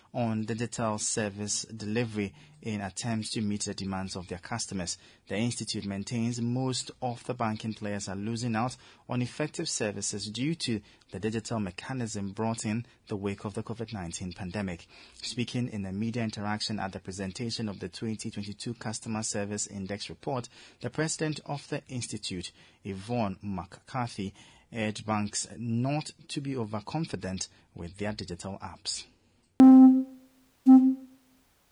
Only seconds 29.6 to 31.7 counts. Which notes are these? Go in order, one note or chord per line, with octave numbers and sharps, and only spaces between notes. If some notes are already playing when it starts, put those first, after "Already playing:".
Already playing: C4
C4